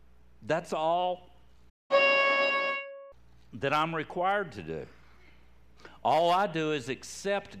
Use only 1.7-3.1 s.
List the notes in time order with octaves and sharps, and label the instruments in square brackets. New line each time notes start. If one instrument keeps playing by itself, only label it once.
[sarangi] C#5